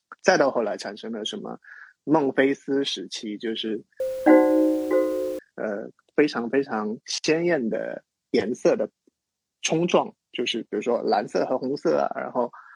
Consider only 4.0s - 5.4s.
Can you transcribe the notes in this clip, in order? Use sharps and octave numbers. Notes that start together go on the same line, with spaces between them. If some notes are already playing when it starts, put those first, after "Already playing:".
Already playing: C5
D#4 F#4 C5 D5 F#5
F#4 A4 C5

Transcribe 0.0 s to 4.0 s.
再到后来产生了什么孟菲斯时期，就是